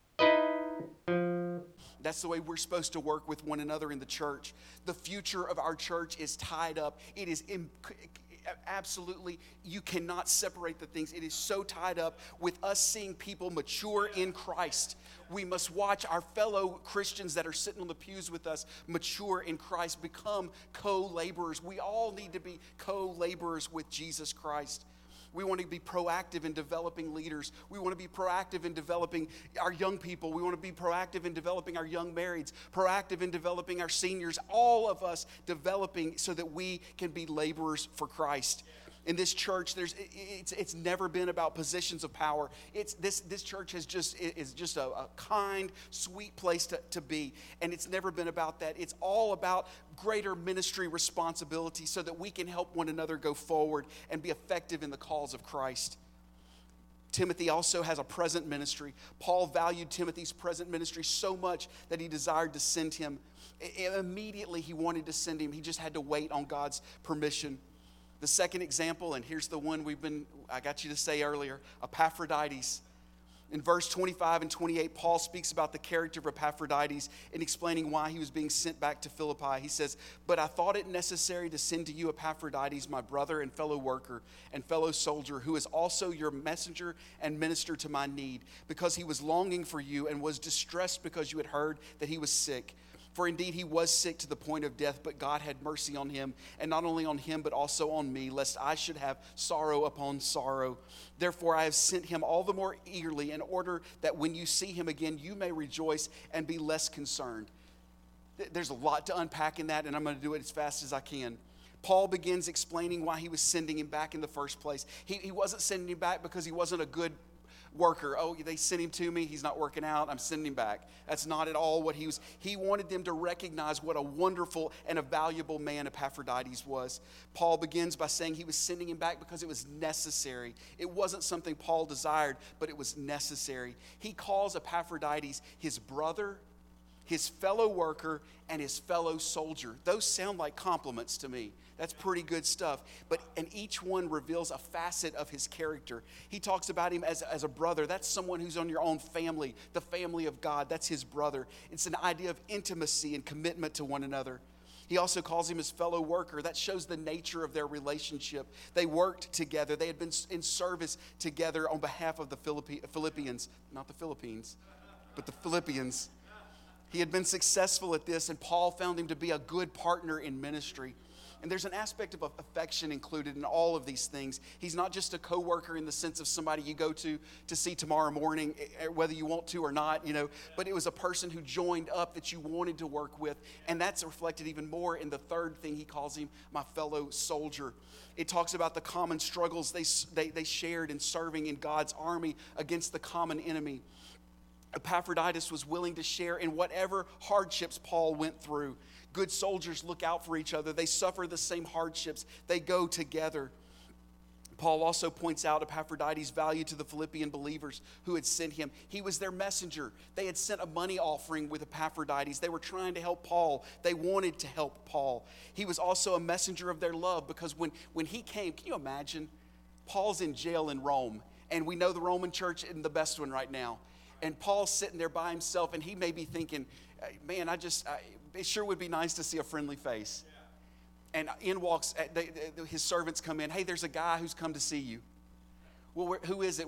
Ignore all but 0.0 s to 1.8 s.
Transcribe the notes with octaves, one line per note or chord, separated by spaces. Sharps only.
D#4 E4 B4 D#5
F3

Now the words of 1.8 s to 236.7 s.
That's the way we're supposed to work with one another in the church. The future of our church is tied up. It is absolutely, you cannot separate the things. It is so tied up with us seeing people mature in Christ. We must watch our fellow Christians that are sitting on the pews with us mature in Christ, become co laborers. We all need to be co laborers with Jesus Christ. We want to be proactive in developing leaders. We want to be proactive in developing our young people. We want to be proactive in developing our young marrieds, proactive in developing our seniors, all of us developing so that we can be laborers for Christ in this church there's it's, it's never been about positions of power it's this this church has just is just a, a, kind sweet place to, to be and it's never been about that it's all about greater ministry responsibility so that we can help one another go forward and be effective in the calls of christ Timothy also has a present ministry. Paul valued Timothy's present ministry so much that he desired to send him. Immediately, he wanted to send him. He just had to wait on God's permission. The second example, and here's the one we've been, I got you to say earlier Epaphroditus. In verse 25 and 28, Paul speaks about the character of Epaphroditus in explaining why he was being sent back to Philippi. He says, But I thought it necessary to send to you Epaphroditus, my brother and fellow worker and fellow soldier, who is also your messenger and minister to my need, because he was longing for you and was distressed because you had heard that he was sick. For indeed he was sick to the point of death, but God had mercy on him, and not only on him, but also on me, lest I should have sorrow upon sorrow. Therefore I have sent him all the more eagerly, in order that when you see him again, you may rejoice and be less concerned. There's a lot to unpack in that, and I'm going to do it as fast as I can. Paul begins explaining why he was sending him back in the first place. He, he wasn't sending him back because he wasn't a good worker. Oh, they sent him to me. He's not working out. I'm sending him back. That's not at all what he was. He wanted them to recognize what a wonderful and a valuable man Epaphroditus was. Paul begins by saying he was sending him back because it was necessary. It wasn't something Paul desired, but it was necessary. He calls Epaphroditus his brother his fellow worker, and his fellow soldier. Those sound like compliments to me. That's pretty good stuff. But and each one reveals a facet of his character. He talks about him as, as a brother. That's someone who's on your own family, the family of God. That's his brother. It's an idea of intimacy and commitment to one another. He also calls him his fellow worker. That shows the nature of their relationship. They worked together, they had been in service together on behalf of the Philippians, not the Philippines, but the Philippians. He had been successful at this, and Paul found him to be a good partner in ministry. And there's an aspect of affection included in all of these things. He's not just a coworker in the sense of somebody you go to to see tomorrow morning, eh, eh, whether you want to or not, you know, but it was a person who joined up that you wanted to work with. And that's reflected even more in the third thing he calls him, my fellow soldier. It talks about the common struggles they, they, they shared in serving in God's army against the common enemy. Epaphroditus was willing to share in whatever hardships Paul went through. Good soldiers look out for each other, they suffer the same hardships, they go together. Paul also points out Epaphroditus' value to the Philippian believers who had sent him. He was their messenger. They had sent a money offering with Epaphroditus. They were trying to help Paul. They wanted to help Paul. He was also a messenger of their love because when, when he came, can you imagine? Paul's in jail in Rome, and we know the Roman church isn't the best one right now and Paul's sitting there by himself, and he may be thinking, man, I just, I, it sure would be nice to see a friendly face. And in walks, uh, they, they, his servants come in, hey, there's a guy who's come to see you. Well, where, who is it?